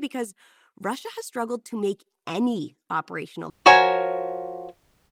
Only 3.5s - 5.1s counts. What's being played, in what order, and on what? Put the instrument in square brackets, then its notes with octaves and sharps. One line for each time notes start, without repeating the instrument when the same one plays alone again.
[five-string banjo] F3 F#4 A#4 C#5 G#5